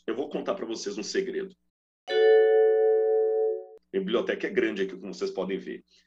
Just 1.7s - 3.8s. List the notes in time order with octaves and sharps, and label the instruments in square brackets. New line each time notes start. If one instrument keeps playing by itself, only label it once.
[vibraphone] F#4 A4 C#5 F#5